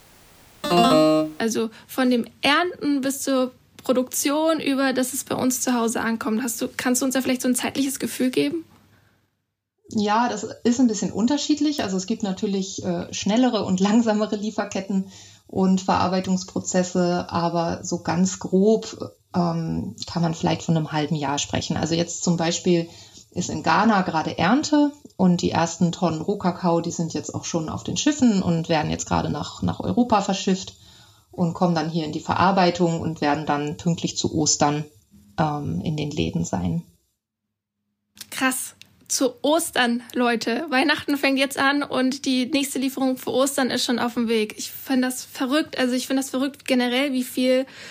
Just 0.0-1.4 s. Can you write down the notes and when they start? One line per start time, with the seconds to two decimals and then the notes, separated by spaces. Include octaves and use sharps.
0.64 D4
0.71 F3
0.77 A#3
0.84 C4
0.90 D#3